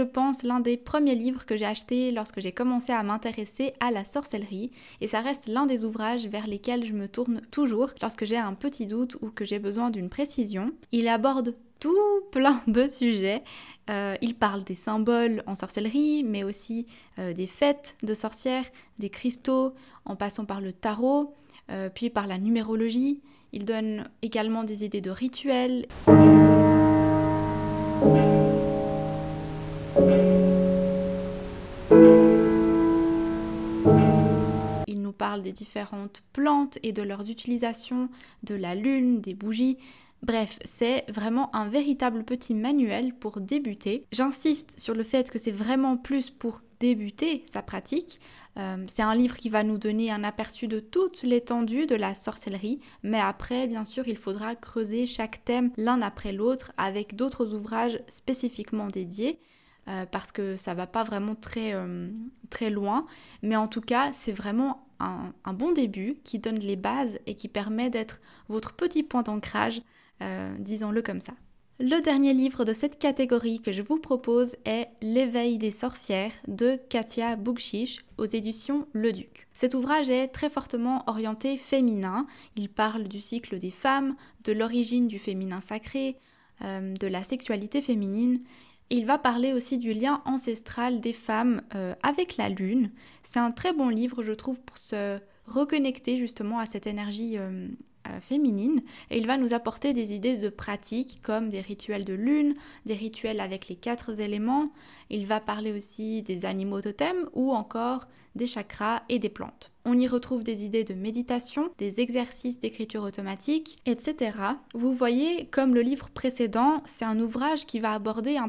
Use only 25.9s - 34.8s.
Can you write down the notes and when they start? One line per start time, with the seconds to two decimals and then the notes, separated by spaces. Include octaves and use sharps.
26.07 G#2 D#3 A3 D#4
28.02 D#3 G#3 C#4
29.96 F#3 C#4 G#4 C#5
31.90 E3 A3 E4 B4
33.85 G#2 D#3 A3